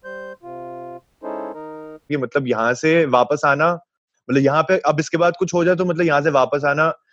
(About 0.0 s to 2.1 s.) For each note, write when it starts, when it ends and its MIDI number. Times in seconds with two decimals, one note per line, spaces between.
0.04 0.33 55
0.04 0.33 72
0.04 0.33 91
0.43 0.97 48
0.43 0.97 65
1.23 1.52 56
1.23 1.52 61
1.23 1.52 63
1.23 1.52 64
1.23 1.52 69
1.23 1.52 72
1.54 1.96 51
1.54 1.96 63
1.54 1.96 70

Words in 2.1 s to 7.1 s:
कि मतलब यहाँ से वापस आना मतलब यहाँ पे अब इसके बाद कुछ हो जाए तो मतलब यहाँ से वापस आना